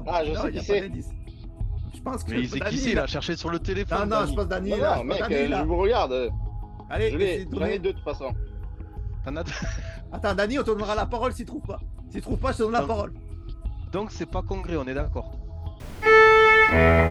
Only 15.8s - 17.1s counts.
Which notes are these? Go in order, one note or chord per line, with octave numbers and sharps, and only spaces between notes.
A4
E2